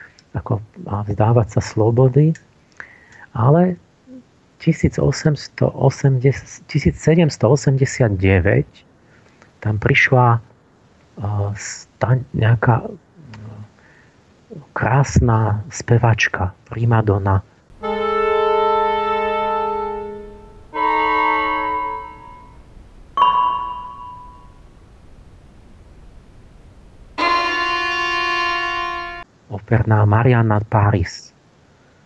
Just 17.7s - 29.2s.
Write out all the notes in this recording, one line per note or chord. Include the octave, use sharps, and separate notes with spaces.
G#3 A4
D#4 A4 C#5 A#5 B5
B5 C#6
F4 F#4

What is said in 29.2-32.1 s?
operná Mariana Paris.